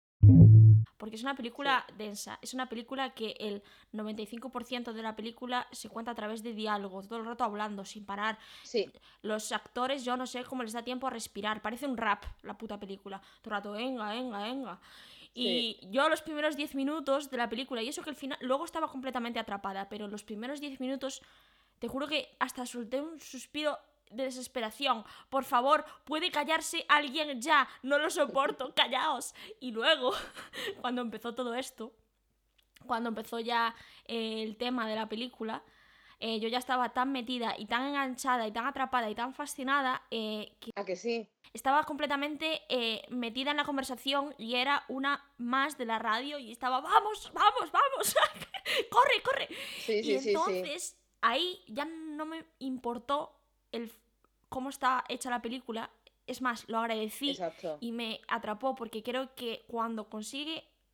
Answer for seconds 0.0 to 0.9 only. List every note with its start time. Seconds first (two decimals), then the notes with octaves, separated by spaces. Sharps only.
0.23 G#2
0.29 C4
0.35 E3
0.41 A2